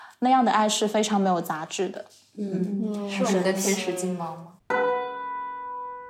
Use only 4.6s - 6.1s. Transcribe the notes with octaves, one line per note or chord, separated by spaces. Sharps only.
B4